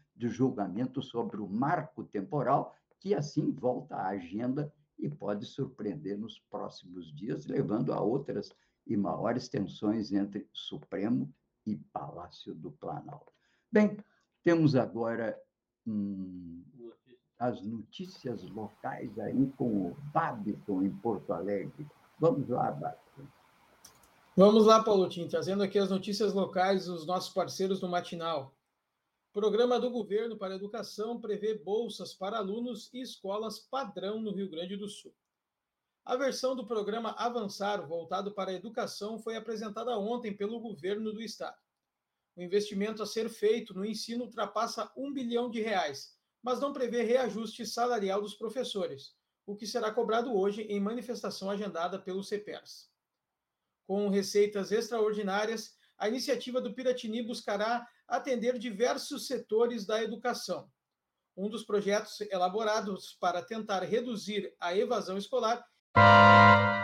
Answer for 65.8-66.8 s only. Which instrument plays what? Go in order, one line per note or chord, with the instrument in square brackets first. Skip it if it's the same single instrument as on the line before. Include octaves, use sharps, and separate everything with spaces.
[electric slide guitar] G#2 [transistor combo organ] B4 C5 [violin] D5 A#5 [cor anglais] F5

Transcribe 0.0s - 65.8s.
de julgamento sobre o marco temporal, que assim volta à agenda e pode surpreender nos próximos dias, levando a outras e maiores tensões entre Supremo e Palácio do Planalto. Bem, Temos agora hum, as notícias locais aí com o Babiton em Porto Alegre. Vamos lá, Babiton. Vamos lá, Paulotinho, trazendo aqui as notícias locais dos nossos parceiros no Matinal. Programa do Governo para Educação prevê bolsas para alunos e escolas padrão no Rio Grande do Sul. A versão do programa Avançar, voltado para a educação, foi apresentada ontem pelo governo do estado. O investimento a ser feito no ensino ultrapassa um bilhão de reais, mas não prevê reajuste salarial dos professores, o que será cobrado hoje em manifestação agendada pelo CEPERS. Com receitas extraordinárias, a iniciativa do Piratini buscará atender diversos setores da educação. Um dos projetos elaborados para tentar reduzir a evasão escolar